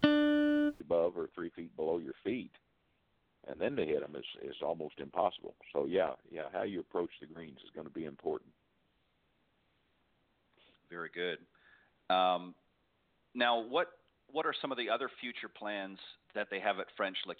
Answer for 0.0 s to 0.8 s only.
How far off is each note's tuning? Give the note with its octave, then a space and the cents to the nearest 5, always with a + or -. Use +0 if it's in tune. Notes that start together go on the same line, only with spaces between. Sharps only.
D4 +15